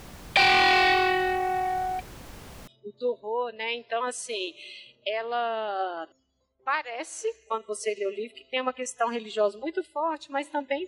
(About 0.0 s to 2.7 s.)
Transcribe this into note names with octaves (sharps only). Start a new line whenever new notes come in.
F#4 G5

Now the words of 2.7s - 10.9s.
o Thoreau, né? Então, assim, ela parece, quando você lê o livro, que tem uma questão religiosa muito forte, mas também